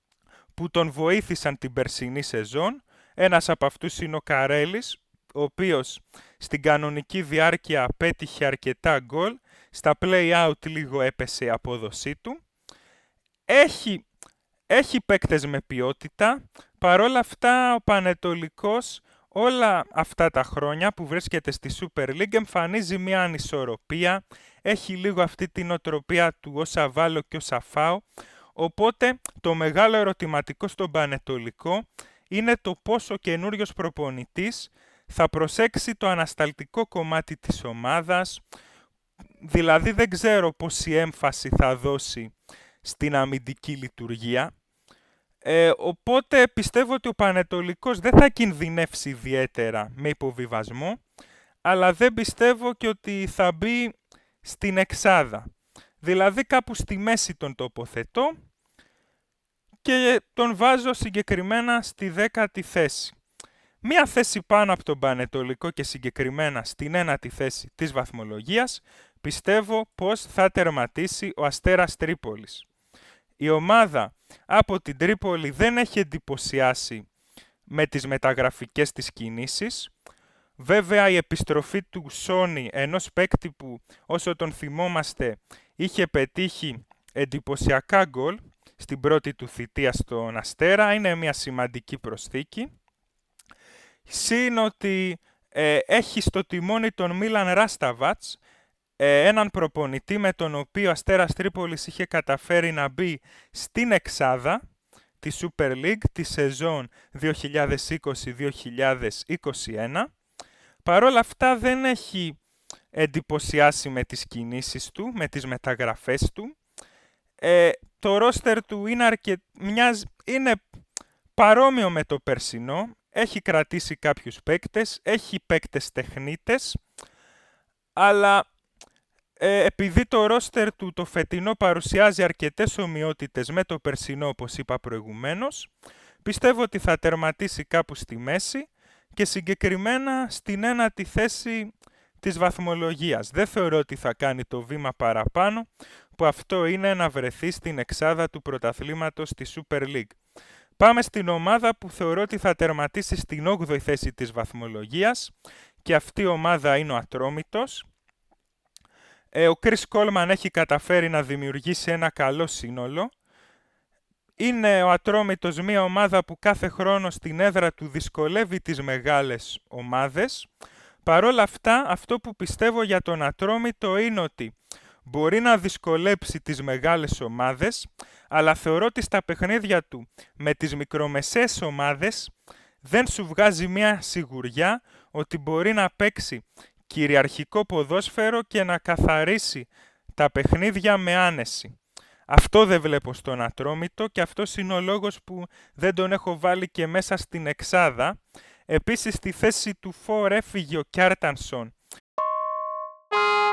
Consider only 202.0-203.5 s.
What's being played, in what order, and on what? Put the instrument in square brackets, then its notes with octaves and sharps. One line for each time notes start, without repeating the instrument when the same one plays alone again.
[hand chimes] D#5 C6 C#6
[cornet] G#4 [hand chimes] G#5 C6 F6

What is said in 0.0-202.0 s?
που τον βοήθησαν την περσινή σεζόν. Ένας από αυτούς είναι ο Καρέλης, ο οποίος στην κανονική διάρκεια πέτυχε αρκετά γκολ. Στα play-out λίγο έπεσε η απόδοσή του. Έχει, έχει παίκτες με ποιότητα. Παρόλα αυτά ο Πανετολικός όλα αυτά τα χρόνια που βρίσκεται στη Super League εμφανίζει μια ανισορροπία, έχει λίγο αυτή την οτροπία του όσα βάλω και όσα φάω, οπότε το μεγάλο ερωτηματικό στον Πανετολικό είναι το πόσο καινούριος προπονητής θα προσέξει το ανασταλτικό κομμάτι της ομάδας, δηλαδή δεν ξέρω πόση έμφαση θα δώσει στην αμυντική λειτουργία, ε, οπότε πιστεύω ότι ο Πανετολικός δεν θα κινδυνεύσει ιδιαίτερα με υποβιβασμό, αλλά δεν πιστεύω και ότι θα μπει στην εξάδα. Δηλαδή κάπου στη μέση τον τοποθετώ και τον βάζω συγκεκριμένα στη δέκατη θέση. Μία θέση πάνω από τον Πανετολικό και συγκεκριμένα στην ένατη θέση της βαθμολογίας πιστεύω πως θα τερματίσει ο Αστέρας Τρίπολης. Η ομάδα από την Τρίπολη δεν έχει εντυπωσιάσει με τις μεταγραφικές της κινήσεις. Βέβαια η επιστροφή του Σόνι, ενός παίκτη που όσο τον θυμόμαστε είχε πετύχει εντυπωσιακά γκολ στην πρώτη του θητεία στον Αστέρα, είναι μια σημαντική προσθήκη. Συν ότι ε, έχει στο τιμόνι τον Μίλαν Ράσταβατς, ε, έναν προπονητή με τον οποίο Αστέρας Τρίπολης είχε καταφέρει να μπει στην εξάδα της Super League τη σεζόν 2020-2021. Παρόλα αυτά δεν έχει εντυπωσιάσει με τις κινήσεις του, με τις μεταγραφές του. Ε, το ρόστερ του είναι, αρκε... είναι παρόμοιο με το περσινό. Έχει κρατήσει κάποιους παίκτες, έχει παίκτες τεχνίτες, αλλά ε, επειδή το ρόστερ του το φετινό παρουσιάζει αρκετές ομοιότητες με το περσινό όπως είπα προηγουμένως, πιστεύω ότι θα τερματίσει κάπου στη μέση και συγκεκριμένα στην ένατη θέση της βαθμολογίας. Δεν θεωρώ ότι θα κάνει το βήμα παραπάνω, που αυτό είναι να βρεθεί στην εξάδα του πρωταθλήματος στη Super League. Πάμε στην ομάδα που θεωρώ ότι θα τερματίσει στην 8η θέση της βαθμολογίας και αυτή η ομάδα είναι ο Ατρόμητος. Ε, ο Chris Coleman έχει καταφέρει να δημιουργήσει ένα καλό σύνολο. Είναι ο Ατρόμητος μια ομάδα που κάθε χρόνο στην έδρα του δυσκολεύει τις μεγάλες ομάδες. Παρόλα αυτά, αυτό που πιστεύω για τον Ατρόμητο είναι ότι μπορεί να δυσκολέψει τις μεγάλες ομάδες, αλλά θεωρώ ότι στα παιχνίδια του με τις μικρομεσαίες ομάδες δεν σου βγάζει μια σιγουριά ότι μπορεί να παίξει κυριαρχικό ποδόσφαιρο και να καθαρίσει τα παιχνίδια με άνεση. Αυτό δεν βλέπω στον Ατρόμητο και αυτός είναι ο λόγος που δεν τον έχω βάλει και μέσα στην εξάδα. Επίσης στη θέση του Φορ έφυγε ο Κιάρτανσον,